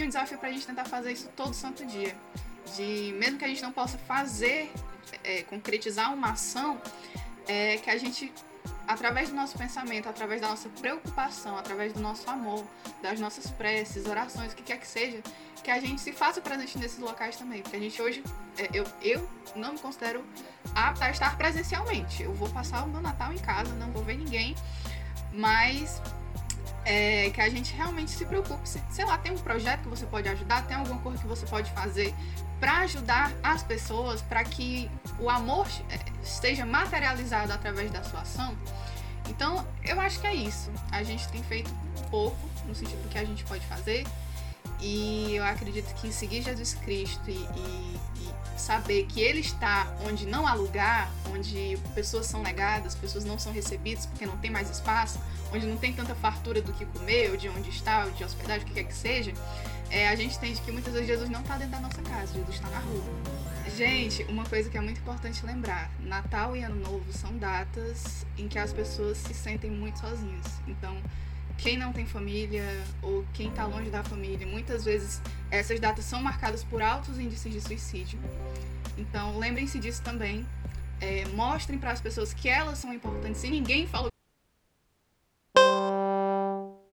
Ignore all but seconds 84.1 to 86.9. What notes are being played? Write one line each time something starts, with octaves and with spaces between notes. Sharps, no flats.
G3 C5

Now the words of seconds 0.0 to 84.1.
um desafio para a gente tentar fazer isso todo santo dia. De, mesmo que a gente não possa fazer, é, concretizar uma ação, é, que a gente, através do nosso pensamento, através da nossa preocupação, através do nosso amor, das nossas preces, orações, o que quer que seja, que a gente se faça presente nesses locais também. Porque a gente hoje, é, eu, eu não me considero apta a estar presencialmente. Eu vou passar o meu Natal em casa, não vou ver ninguém mas é, que a gente realmente se preocupe. Se, sei lá, tem um projeto que você pode ajudar, tem alguma coisa que você pode fazer para ajudar as pessoas, para que o amor é, esteja materializado através da sua ação. Então, eu acho que é isso. A gente tem feito pouco no sentido do que a gente pode fazer. E eu acredito que seguir Jesus Cristo e, e, e, saber que Ele está onde não há lugar, onde pessoas são negadas, pessoas não são recebidas porque não tem mais espaço, onde não tem tanta fartura do que comer, ou de onde está, ou de hospedagem, o que quer que seja, é, a gente entende que muitas vezes Jesus não está dentro da nossa casa, Jesus está na rua. Gente, uma coisa que é muito importante lembrar: Natal e Ano Novo são datas em que as pessoas se sentem muito sozinhas. Então, quem não tem família ou quem está longe da família, muitas vezes essas datas são marcadas por altos índices de suicídio. Então, lembrem-se disso também. É, mostrem para as pessoas que elas são importantes. Se ninguém falou